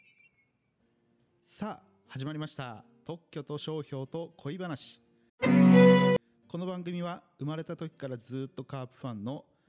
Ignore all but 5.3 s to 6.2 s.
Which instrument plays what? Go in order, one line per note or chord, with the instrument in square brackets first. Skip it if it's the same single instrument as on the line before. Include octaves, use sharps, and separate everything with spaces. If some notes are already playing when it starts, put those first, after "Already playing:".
[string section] C#3 F#3 B3 C5
B4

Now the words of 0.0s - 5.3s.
さあ始まりました。特許と商標と恋話。